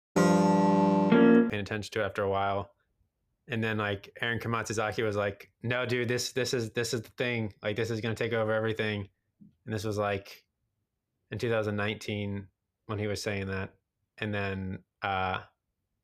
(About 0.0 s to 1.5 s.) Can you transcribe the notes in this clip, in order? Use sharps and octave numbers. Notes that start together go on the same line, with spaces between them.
G2 F3
A#2 A#3 C#4